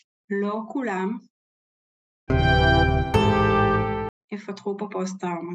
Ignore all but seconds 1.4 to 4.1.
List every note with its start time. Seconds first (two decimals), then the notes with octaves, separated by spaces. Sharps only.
2.30 D1 C3 E3 G5
3.14 A1 G#2 G4 A4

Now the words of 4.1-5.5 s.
יפתחו פה פוסט-טראומה.